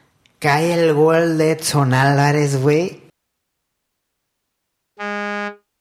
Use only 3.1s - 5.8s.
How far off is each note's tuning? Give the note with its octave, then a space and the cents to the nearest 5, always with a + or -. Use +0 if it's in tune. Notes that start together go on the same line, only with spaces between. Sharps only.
G#3 -20